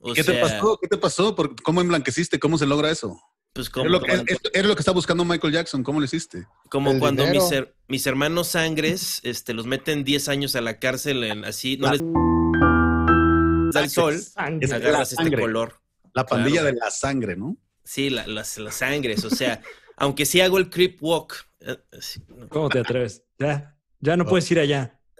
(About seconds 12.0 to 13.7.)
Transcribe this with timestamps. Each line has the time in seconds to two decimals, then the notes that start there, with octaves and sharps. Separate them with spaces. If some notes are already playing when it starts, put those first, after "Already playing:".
Already playing: E3
12.15 E2 A5 C6
12.54 G6
12.61 E2 D6 F6
13.08 E3 E6 G6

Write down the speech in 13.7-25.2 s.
da el sol, sangre, agarras este color. La pandilla de la sangre, ¿no? Sí, la, las, las sangres. O sea, aunque sí hago el creep walk. Eh, ¿Cómo te atreves? Ya, ya no puedes ir allá.